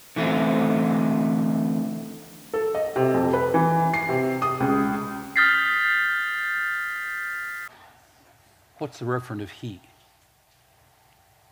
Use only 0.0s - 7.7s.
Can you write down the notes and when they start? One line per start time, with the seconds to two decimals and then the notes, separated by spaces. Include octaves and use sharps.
0.16 D3 E3 A3 C4
2.54 A4
2.75 D#5
2.96 C3
3.14 F2
3.33 B4
3.54 E3
3.94 C7
4.09 C3
4.42 D#6
4.60 C#2
5.36 D#6 F6 G6 A6 B6 C7